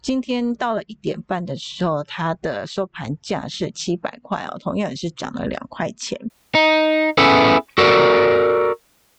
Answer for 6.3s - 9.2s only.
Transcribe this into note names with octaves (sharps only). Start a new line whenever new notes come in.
D#4
B3 C#4 E4 G#4 A4 B4
F#4 A4 A#4 D5